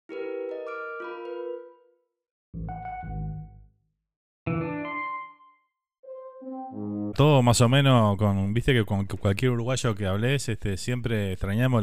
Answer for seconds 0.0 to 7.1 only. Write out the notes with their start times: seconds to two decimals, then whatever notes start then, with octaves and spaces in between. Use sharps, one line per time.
0.09 E4 G4 A#4 B4
0.49 A#4 D#5
0.67 D6 F6 D7
1.00 F4 A#4 B5
1.25 B4
2.54 A1
2.69 F#5
2.85 F#5
3.03 G#1
4.47 E3
4.61 D4
4.85 C6
6.04 C5
6.40 C4
6.71 G#2